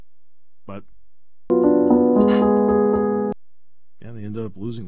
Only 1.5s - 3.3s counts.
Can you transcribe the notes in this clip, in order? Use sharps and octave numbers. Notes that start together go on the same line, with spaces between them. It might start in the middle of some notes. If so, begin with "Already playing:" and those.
Already playing: F#3 B3 F4
D4
B3
G#3
G#4
G#4
G#4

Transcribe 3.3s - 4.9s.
yeah, they ended up losing